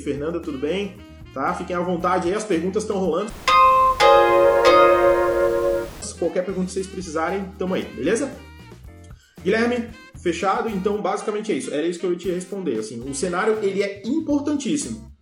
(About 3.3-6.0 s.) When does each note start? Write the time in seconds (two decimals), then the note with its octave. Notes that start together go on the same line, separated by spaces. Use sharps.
3.48 C5 C6 D#6
4.00 F4 G#4 A#4 C5 C#5 D#5
4.65 D#4 C5 D#5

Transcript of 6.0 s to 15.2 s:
Se qualquer pergunta que vocês precisarem, tamo aí, beleza? Guilherme, fechado, então basicamente é isso. Era isso que eu ia te responder. Assim, o cenário ele é importantíssimo.